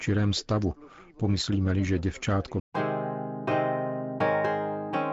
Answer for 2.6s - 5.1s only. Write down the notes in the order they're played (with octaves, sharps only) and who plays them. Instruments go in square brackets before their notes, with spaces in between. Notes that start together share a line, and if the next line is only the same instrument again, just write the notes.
[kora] C3 D#3 G#3 C4 G#4 C5
C3 D#3 G#3 C4 C5 D#5
G#2 D#3 G#3 C4 A#4 C#5
G#4 C5
D#3 G#3 C4 C#4